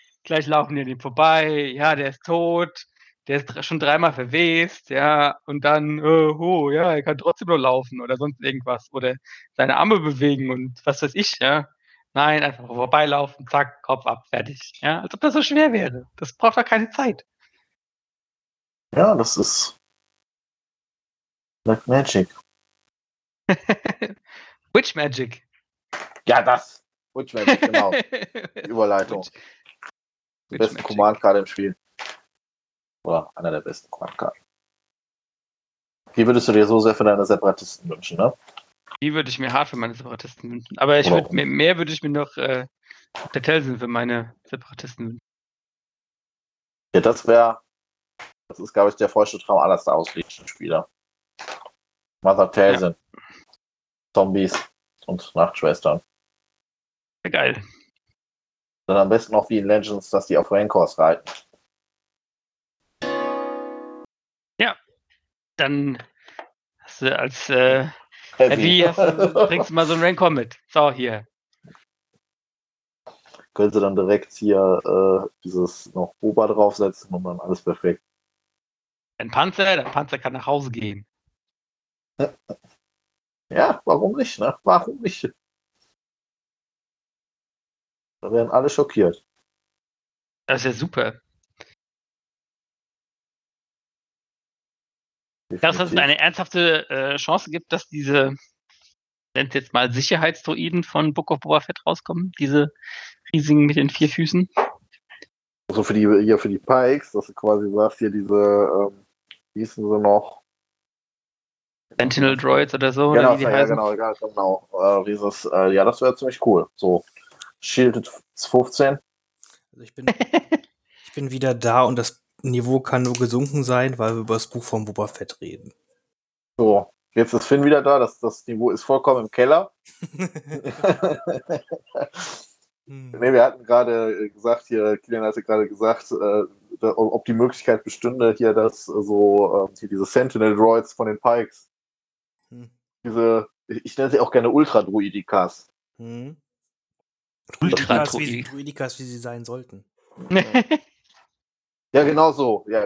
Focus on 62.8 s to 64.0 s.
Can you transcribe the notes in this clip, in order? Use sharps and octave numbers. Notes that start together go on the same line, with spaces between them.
B3 C#4 D#4 F4